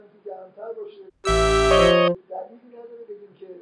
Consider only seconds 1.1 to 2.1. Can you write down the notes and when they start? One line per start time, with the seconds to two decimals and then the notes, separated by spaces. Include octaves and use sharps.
1.25 A1 G4 E5 E6
1.71 F3 C#5 D#5